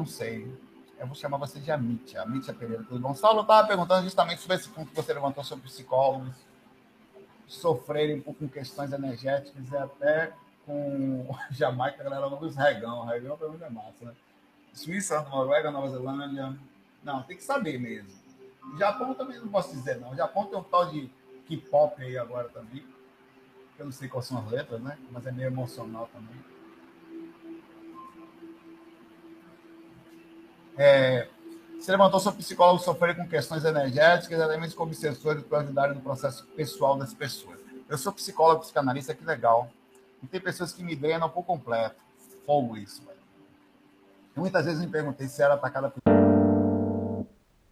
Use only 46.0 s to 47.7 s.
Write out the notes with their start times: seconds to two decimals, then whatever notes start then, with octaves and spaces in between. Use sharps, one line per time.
46.06 G2 A3 A#3 D4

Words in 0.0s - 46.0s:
sei. Eu vou chamar você de Amitia. Amitia Pereira, tudo bom? Saulo estava perguntando justamente sobre esse ponto que você levantou sobre psicólogos sofrerem com questões energéticas e até com Jamaica, a galera usa regão. Regão para mim é massa, né? Suíça, Noruega, Nova Zelândia. Não, tem que saber mesmo. Japão também não posso dizer, não. O Japão tem um tal de K-pop aí agora também. Eu não sei quais são as letras, né? Mas é meio emocional também. É, Se levantou seu psicólogo sofrer com questões energéticas, elementos com obsessores para ajudarem no processo pessoal das pessoas. Eu sou psicólogo, psicanalista, que legal. E tem pessoas que me drenam por completo. Fogo isso. Muitas vezes me perguntei se era atacada por